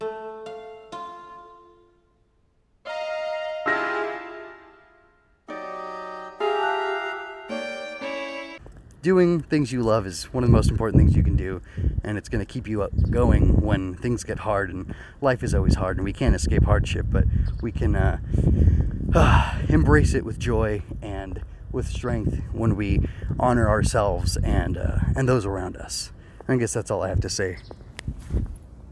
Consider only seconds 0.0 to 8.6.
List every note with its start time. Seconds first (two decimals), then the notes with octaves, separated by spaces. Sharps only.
0.01 A3
0.46 F5
0.92 F4
2.86 D#5 F5 A#5
3.66 E4 F4 G4 G#4 A5 E6 A#6
5.48 F#3 D#4 G4 D5 D#5
6.40 F4 G4 G#4 E5 F5 G#5 A#5
6.59 A5 F#6
7.49 A#3 D#4 C#5 D5 G5
8.01 C#4 E4 C#5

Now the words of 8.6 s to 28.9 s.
doing things you love is one of the most important things you can do and it's going to keep you up going when things get hard and life is always hard and we can't escape hardship but we can uh, uh, embrace it with joy and with strength when we honor ourselves and uh, and those around us. I guess that's all i have to say.